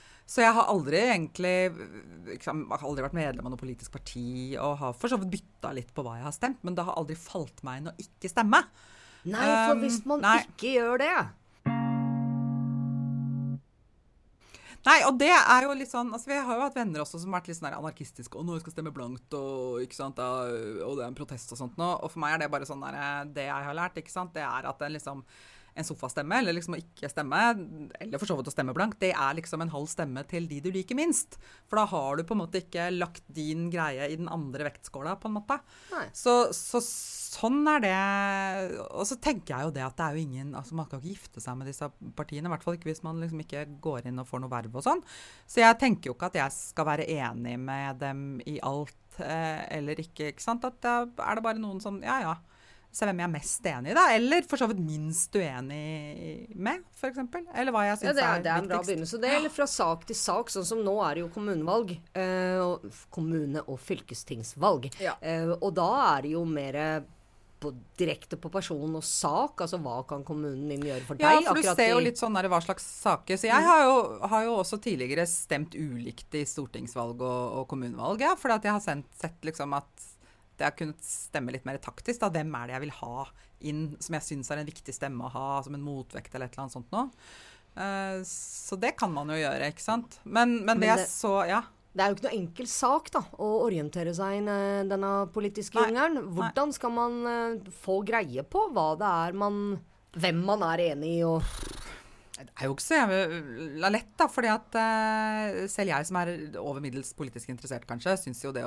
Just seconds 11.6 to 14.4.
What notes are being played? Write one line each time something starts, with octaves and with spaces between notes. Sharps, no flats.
C#3 A#3 C#4 F5 A#5